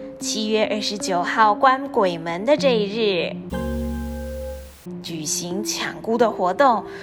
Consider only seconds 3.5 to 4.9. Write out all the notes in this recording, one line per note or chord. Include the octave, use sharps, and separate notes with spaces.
C#2 F#3 A#3 C5 G#5 G6